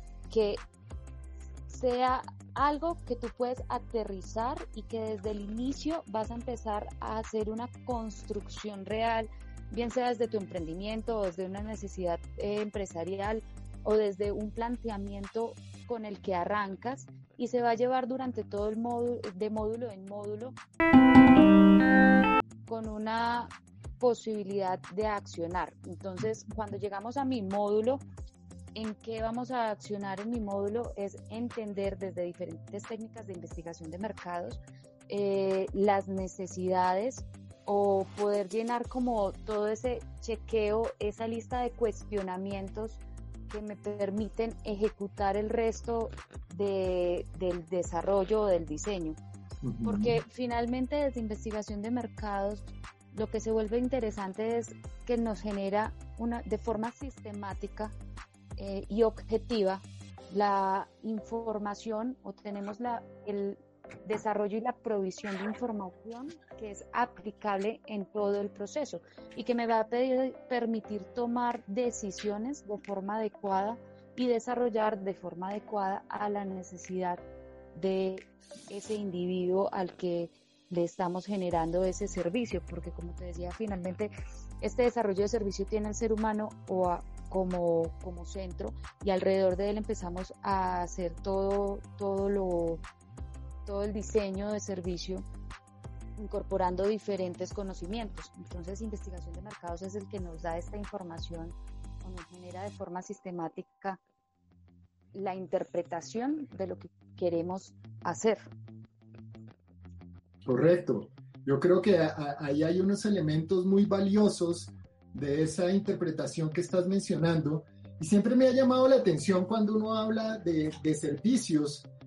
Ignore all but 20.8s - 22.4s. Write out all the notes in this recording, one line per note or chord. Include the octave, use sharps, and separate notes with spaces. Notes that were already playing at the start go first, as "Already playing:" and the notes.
Already playing: E4
C4 B4
C4
C4
G3 D#4
C4
A4